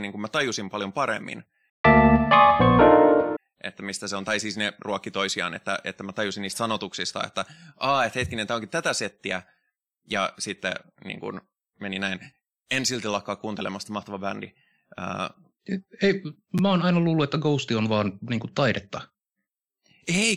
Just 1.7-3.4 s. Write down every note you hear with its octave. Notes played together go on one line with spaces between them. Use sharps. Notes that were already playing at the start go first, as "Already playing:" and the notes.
D2 A#3 E5 A5 D6 B6
D5 G#5 C6 C#6 D#6
A#1 B3 C5 C#6
D4 D#4 F4 A4 A#4